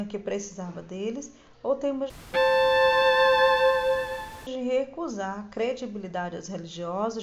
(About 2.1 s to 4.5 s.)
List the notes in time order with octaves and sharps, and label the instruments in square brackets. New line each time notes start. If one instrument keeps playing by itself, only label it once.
[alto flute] C5 [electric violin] A5